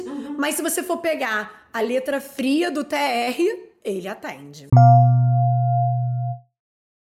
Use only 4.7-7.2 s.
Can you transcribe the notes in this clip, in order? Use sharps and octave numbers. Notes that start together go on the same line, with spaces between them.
B2 F5